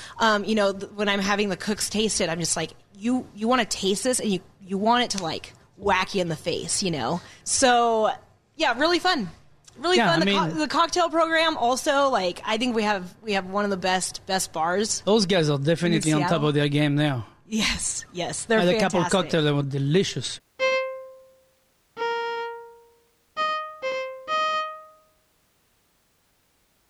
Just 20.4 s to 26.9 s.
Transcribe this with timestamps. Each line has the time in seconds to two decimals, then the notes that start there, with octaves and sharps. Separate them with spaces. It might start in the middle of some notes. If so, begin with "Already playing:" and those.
20.60 C5
21.98 A#4
23.37 D#5
23.83 C5
24.28 D#5